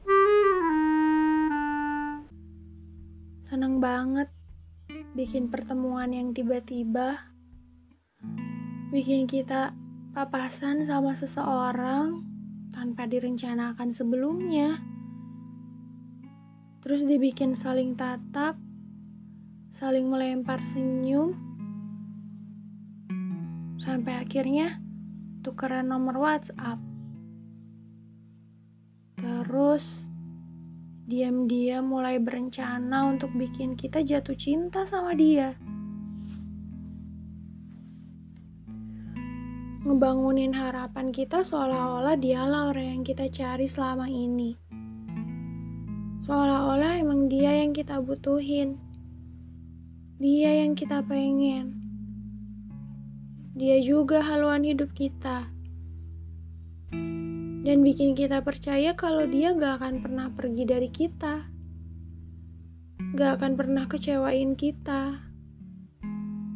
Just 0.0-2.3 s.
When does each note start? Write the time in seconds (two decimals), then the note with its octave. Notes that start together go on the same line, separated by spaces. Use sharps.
0.07 G4
0.25 G#4
0.43 G4
0.52 F#4
0.61 E4
0.70 D#4
1.50 D4